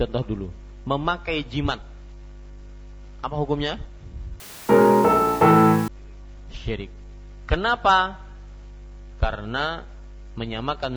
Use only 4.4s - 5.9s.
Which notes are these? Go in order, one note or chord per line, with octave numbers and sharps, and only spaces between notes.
B2 G#3 C#4 A#4
A#1 A4
A2 E3 A4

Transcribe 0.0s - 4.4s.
contoh dulu. Memakai jimat. Apa hukumnya?